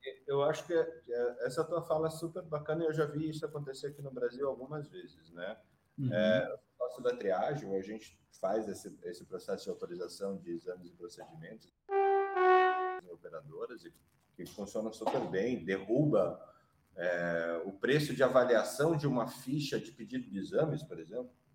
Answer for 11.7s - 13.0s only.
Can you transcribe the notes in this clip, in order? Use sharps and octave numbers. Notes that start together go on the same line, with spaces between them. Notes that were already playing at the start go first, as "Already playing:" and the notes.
G4
F#4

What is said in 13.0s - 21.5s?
em operadoras e que funciona super bem, derruba é, o preço de avaliação de uma ficha de pedido de exames, por exemplo.